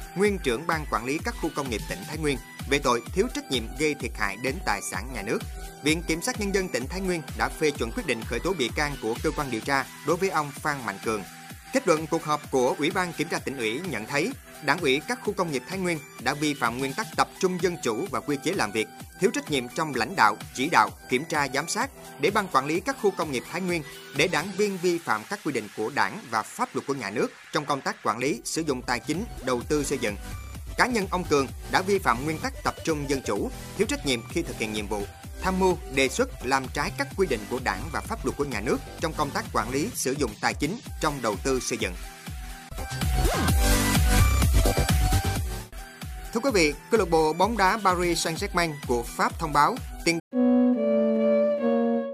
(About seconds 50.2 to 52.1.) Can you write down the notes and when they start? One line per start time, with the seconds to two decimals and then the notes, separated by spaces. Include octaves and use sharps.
50.34 B3 C#5
50.76 A3 D5
51.18 D5
51.60 A#3 C#5